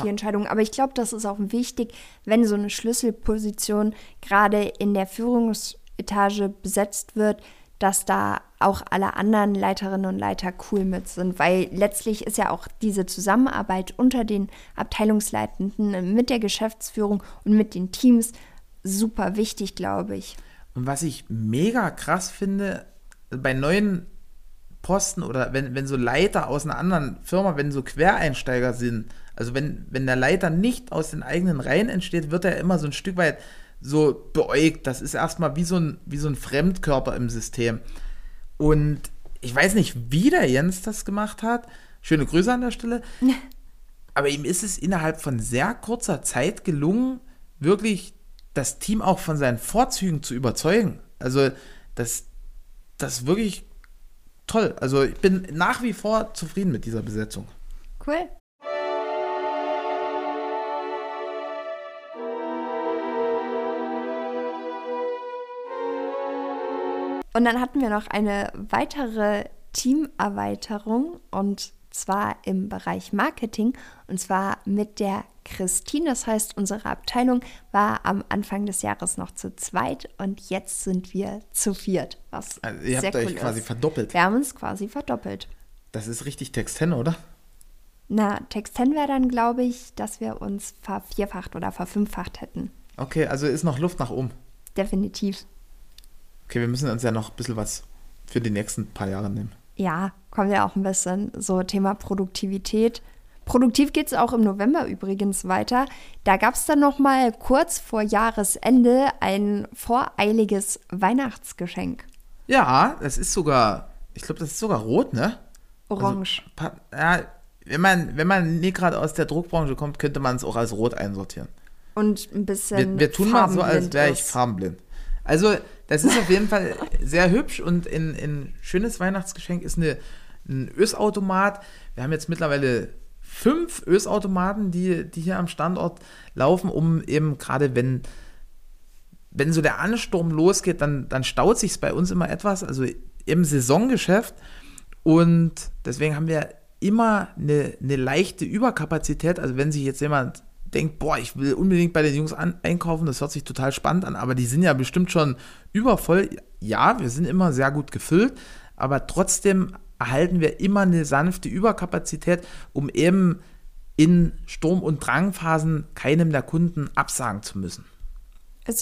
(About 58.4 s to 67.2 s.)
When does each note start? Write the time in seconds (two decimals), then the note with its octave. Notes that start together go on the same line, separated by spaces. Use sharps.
58.64 D4 F#4 A4 D5 E5
59.08 D#5 F5
60.40 D5 E5
62.16 B3 E4 G4 A#4
63.92 B4
65.67 C#4 F#4 A4 A#4 C5
66.11 B4 C#5
66.55 A#4 C5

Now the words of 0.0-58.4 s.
die Entscheidung. Aber ich glaube, das ist auch wichtig, wenn so eine Schlüsselposition gerade in der Führungsetage besetzt wird, dass da auch alle anderen Leiterinnen und Leiter cool mit sind, weil letztlich ist ja auch diese Zusammenarbeit unter den Abteilungsleitenden mit der Geschäftsführung und mit den Teams super wichtig, glaube ich. Und was ich mega krass finde, bei neuen Posten oder wenn, wenn so Leiter aus einer anderen Firma, wenn so Quereinsteiger sind, also wenn, wenn der Leiter nicht aus den eigenen Reihen entsteht, wird er immer so ein Stück weit so beäugt. Das ist erstmal wie so ein, wie so ein Fremdkörper im System. Und ich weiß nicht, wie der Jens das gemacht hat. Schöne Grüße an der Stelle. Aber ihm ist es innerhalb von sehr kurzer Zeit gelungen, wirklich das Team auch von seinen Vorzügen zu überzeugen. Also, das, das ist wirklich toll. Also, ich bin nach wie vor zufrieden mit dieser Besetzung. Cool.